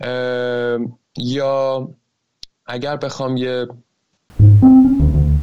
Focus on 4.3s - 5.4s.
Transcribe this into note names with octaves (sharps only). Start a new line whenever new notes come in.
G#2
C4
C#4
D2
D2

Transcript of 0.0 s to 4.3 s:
یا اگر بخوام یه